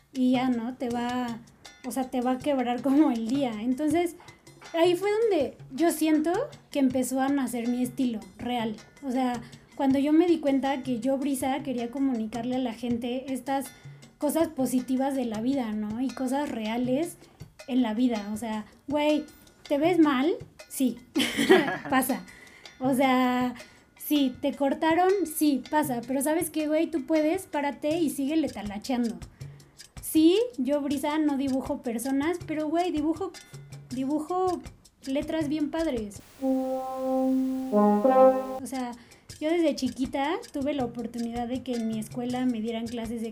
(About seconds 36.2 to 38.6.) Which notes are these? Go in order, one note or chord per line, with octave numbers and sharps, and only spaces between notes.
C4
G#3
C4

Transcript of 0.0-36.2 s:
y ya, ¿no? Te va, o sea, te va a quebrar como el día. Entonces, ahí fue donde yo siento que empezó a nacer mi estilo real. O sea, cuando yo me di cuenta que yo, Brisa, quería comunicarle a la gente estas cosas positivas de la vida, ¿no? Y cosas reales en la vida. O sea, güey, ¿te ves mal? Sí, pasa. O sea, sí, te cortaron, sí, pasa. Pero ¿sabes qué, güey? Tú puedes, párate y síguele talacheando. Sí, yo, Brisa, no dibujo personas, pero, güey, dibujo, dibujo letras bien padres.